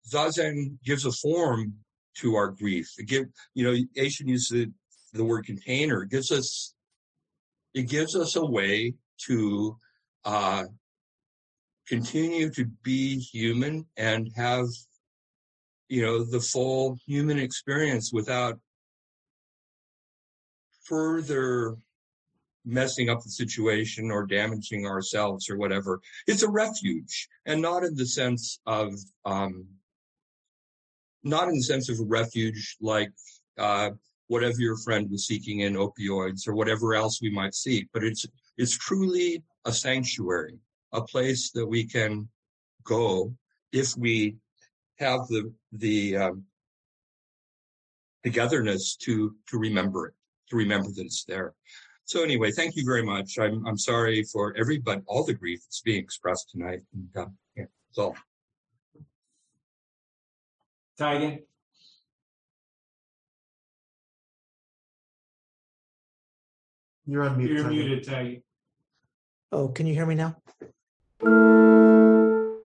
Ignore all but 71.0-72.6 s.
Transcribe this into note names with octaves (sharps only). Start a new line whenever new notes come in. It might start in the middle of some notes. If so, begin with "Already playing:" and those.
A3 E4 A4 A#4 F6